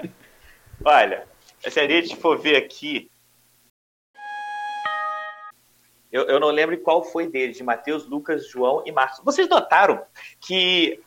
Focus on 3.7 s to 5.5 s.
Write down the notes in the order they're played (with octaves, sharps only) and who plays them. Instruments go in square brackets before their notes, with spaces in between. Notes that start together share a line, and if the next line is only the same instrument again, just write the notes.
[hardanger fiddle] G#5
[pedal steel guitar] D#5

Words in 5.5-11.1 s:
eu, eu, não lembro qual foi deles, de Mateus, Lucas, João e Marcos. Vocês notaram que